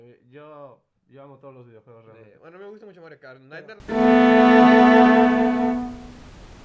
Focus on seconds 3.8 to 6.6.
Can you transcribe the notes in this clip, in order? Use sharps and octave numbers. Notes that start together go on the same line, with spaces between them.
A3 B3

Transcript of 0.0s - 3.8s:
a mí- yo, yo amo todos los videojuegos realmente. Eh, bueno, me gusta mucho Mario Kart. Nightmare